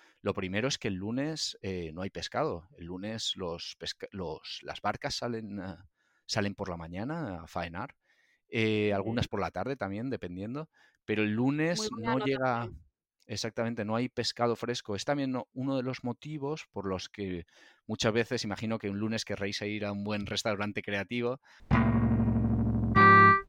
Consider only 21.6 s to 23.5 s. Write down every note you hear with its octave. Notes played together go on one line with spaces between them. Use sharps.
C2 A2 A#3
G#2 F3 G4